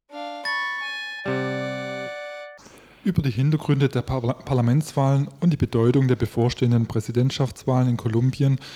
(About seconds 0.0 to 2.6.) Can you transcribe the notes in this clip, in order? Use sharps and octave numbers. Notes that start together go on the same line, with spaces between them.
D4 F5
B5 C#6 A6
G#5
C3 G3 D5 F#5